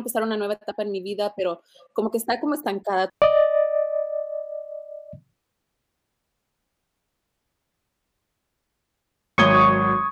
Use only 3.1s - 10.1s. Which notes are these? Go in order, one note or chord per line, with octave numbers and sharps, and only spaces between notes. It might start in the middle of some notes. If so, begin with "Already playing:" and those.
D5 D#5
G#1 F#3 C#6 D#6 G#6 G7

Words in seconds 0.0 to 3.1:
empezar una nueva etapa en mi vida, pero como que está como estancada.